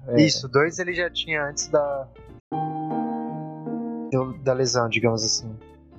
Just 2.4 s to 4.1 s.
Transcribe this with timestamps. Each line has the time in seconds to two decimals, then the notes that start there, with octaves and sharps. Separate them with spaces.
2.52 D#3 G5
2.90 A#3 D#4 G5
3.29 D#3
3.66 A#3
3.71 D#4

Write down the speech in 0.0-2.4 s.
É. Isso, dois ele já tinha antes da,